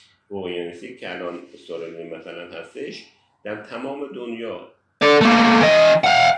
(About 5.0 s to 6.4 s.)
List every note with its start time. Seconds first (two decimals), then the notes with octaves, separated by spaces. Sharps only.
5.02 A4 D5
5.21 A3 A#3
5.61 E3 D#5
6.04 F5 F#5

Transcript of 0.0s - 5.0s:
اقیانوسی که الان استرالیا مثلا هستش در تمام دنیا